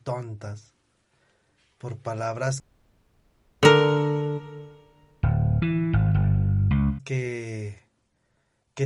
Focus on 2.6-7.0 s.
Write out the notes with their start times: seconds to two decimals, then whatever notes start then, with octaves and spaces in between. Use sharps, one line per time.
3.63 D3 A#4
5.23 D1
5.62 E3
5.93 G#1
6.15 G1
6.71 C#2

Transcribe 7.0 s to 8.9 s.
que, que